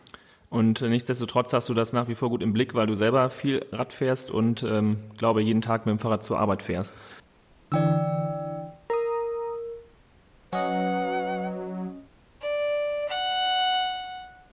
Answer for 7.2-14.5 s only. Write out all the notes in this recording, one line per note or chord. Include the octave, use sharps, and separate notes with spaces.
D3 E3 D5 G5 E6
A#4 A#5 D#6
F#3 C#4 B4 D#5 F#5
D5
F#5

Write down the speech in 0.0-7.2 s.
Und nichtsdestotrotz hast du das nach wie vor gut im Blick, weil du selber viel Rad fährst und ähm, glaube jeden Tag mit dem Fahrrad zur Arbeit fährst.